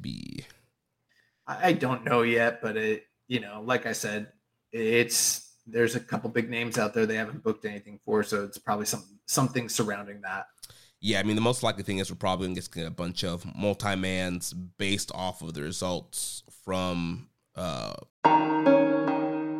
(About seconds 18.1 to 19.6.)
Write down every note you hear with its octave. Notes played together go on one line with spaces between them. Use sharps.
D#3 A#5
C#4
D#3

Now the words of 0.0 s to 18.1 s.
be? I don't know yet, but it, you know, like I said, it's there's a couple big names out there they haven't booked anything for, so it's probably some something surrounding that. Yeah, I mean the most likely thing is we're probably gonna get a bunch of multi-mans based off of the results from uh,